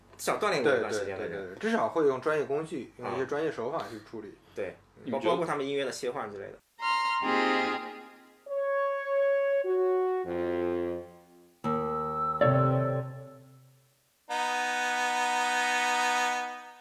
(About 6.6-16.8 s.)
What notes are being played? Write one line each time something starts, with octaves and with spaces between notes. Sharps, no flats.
A#5 C6 F6
A#3 C4 D#4 F4 G4 G#4
C#5
F#4
F2
D#2 E6
C3 A4 C#5 D5
B3 D#4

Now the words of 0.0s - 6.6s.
至少锻炼过一段对对对时间的人。对对，至少会用专业工具，用一些啊专业手法去处理。对，包包括他们音乐的切换之类的。